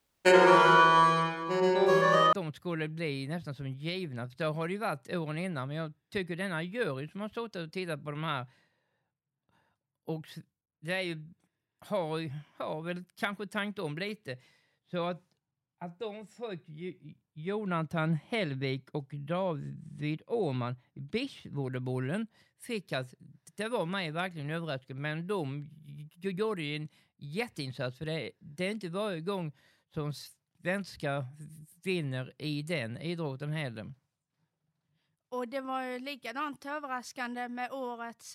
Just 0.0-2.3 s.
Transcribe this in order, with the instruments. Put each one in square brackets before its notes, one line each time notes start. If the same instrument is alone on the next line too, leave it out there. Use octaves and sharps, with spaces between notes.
[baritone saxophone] F#3
[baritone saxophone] F3 [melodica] A#4
[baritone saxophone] E3
[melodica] B4
[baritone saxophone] E3
F#3
F#3
G3
[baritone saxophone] E3 [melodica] C#5
[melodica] D5
D#5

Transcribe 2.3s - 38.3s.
de skulle bli nästan som givna, för det har det ju varit åren innan. Men jag tycker denna jury som har suttit och tittat på de här och det är ju, har, har väl kanske tänkt om lite. Så att, att de fick Jonathan Hellvik och David Åhman i beachvolleybollen fick att det var mig verkligen överraskande, men de gjorde ju en jätteinsats för det, det är inte varje gång som svenskar vinner i den idrotten heller. Och det var ju likadant överraskande med årets